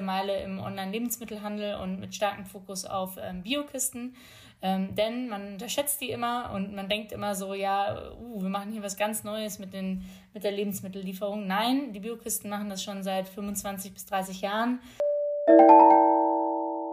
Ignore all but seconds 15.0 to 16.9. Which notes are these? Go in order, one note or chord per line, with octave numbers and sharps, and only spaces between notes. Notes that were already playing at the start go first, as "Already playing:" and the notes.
Already playing: D5
E4 A#4 D5 E5
G5
A5
A#5
G5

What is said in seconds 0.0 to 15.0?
Meile im Online-Lebensmittelhandel und mit starkem Fokus auf ähm, Biokisten. Ähm, denn man unterschätzt die immer und man denkt immer so, ja, uh, wir machen hier was ganz Neues mit, den, mit der Lebensmittellieferung. Nein, die Biokisten machen das schon seit 25 bis 30 Jahren